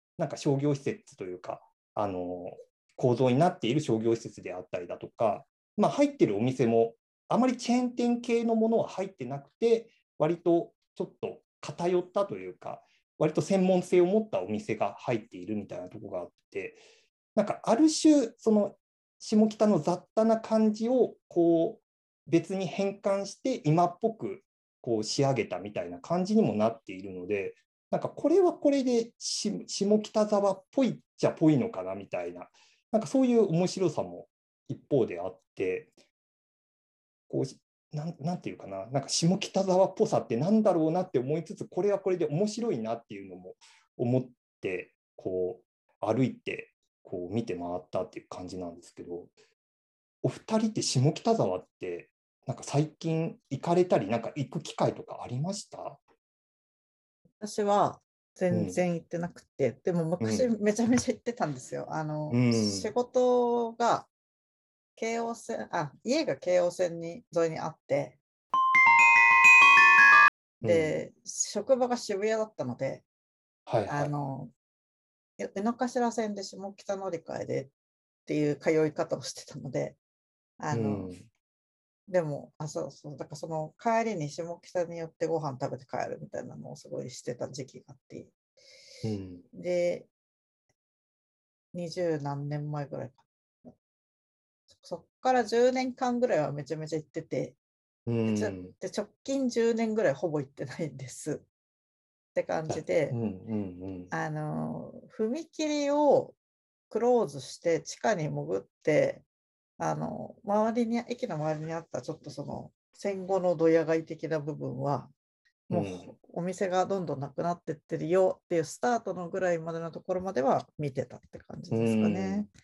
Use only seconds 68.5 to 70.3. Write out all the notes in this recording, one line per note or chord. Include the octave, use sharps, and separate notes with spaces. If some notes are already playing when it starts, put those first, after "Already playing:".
C6
C7
A#5
D#7
B6
C6
D#7
C#6
A6
G#6
D6